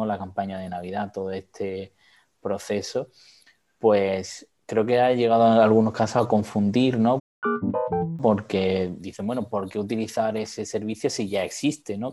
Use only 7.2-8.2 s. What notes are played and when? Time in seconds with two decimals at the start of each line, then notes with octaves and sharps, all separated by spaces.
7.43 A#3 G#4 D6 F6 F#6
7.61 F#2 A2 G3 A#3 B3 D4
7.74 B4 C5 D#5 A5
7.90 D2 G2 F3 A4 G5
8.02 E3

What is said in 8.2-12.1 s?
Porque dicen, bueno, ¿por qué utilizar ese servicio si ya existe, ¿no?